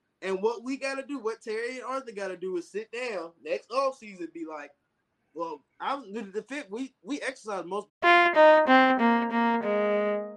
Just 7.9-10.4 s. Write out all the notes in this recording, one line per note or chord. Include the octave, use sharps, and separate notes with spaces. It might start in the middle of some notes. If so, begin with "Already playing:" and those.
F4
D#4
C4
A#3
A#3
G#3